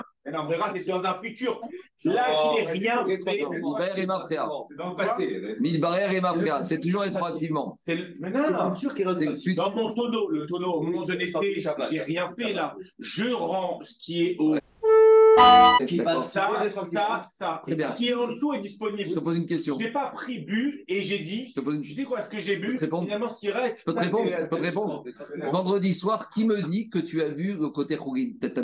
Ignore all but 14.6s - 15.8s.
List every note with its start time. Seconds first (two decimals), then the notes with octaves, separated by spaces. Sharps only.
14.83 A4
15.37 C2 B3 B5